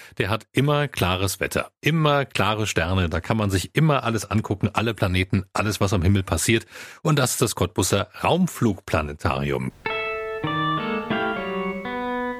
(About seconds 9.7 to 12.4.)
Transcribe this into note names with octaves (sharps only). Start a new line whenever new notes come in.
A4 E5
D#3 D5
G#3 A#3 A4
A3 E4 G4 F5 G5
F#3 G3 C#5
B3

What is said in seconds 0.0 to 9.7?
der hat immer klares Wetter, immer klare Sterne, da kann man sich immer alles angucken, alle Planeten, alles, was am Himmel passiert und das ist das Cottbuser Raumflugplanetarium.